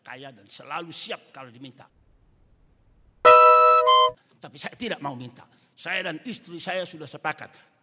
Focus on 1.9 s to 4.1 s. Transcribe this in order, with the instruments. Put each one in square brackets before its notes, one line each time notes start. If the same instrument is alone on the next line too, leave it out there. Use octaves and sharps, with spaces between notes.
[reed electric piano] B4 D#5 B5 [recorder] E6
[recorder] C6